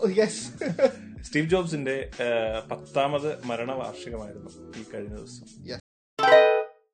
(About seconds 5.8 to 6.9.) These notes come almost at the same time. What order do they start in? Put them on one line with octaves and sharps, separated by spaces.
A4 G5 B4 D#5